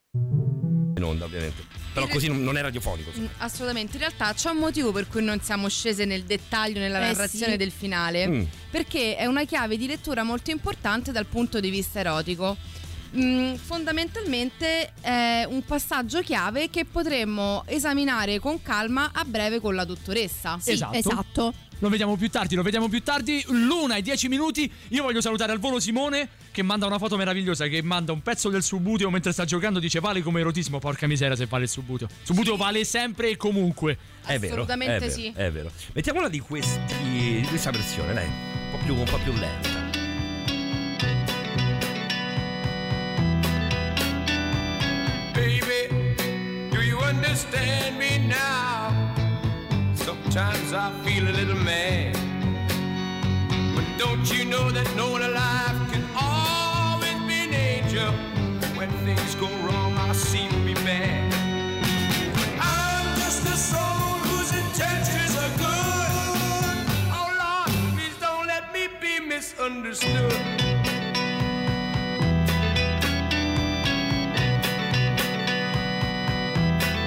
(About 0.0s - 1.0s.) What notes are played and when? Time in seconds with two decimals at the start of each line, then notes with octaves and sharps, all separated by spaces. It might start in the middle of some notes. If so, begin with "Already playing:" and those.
0.14 B2
0.31 D3
0.38 C3
0.62 E3